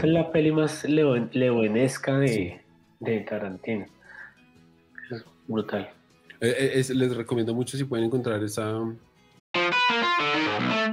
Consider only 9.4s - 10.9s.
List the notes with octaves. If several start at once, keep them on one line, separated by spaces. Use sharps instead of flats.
F3
B4
A#3
F4
D3
D#3
G#2
B1
A3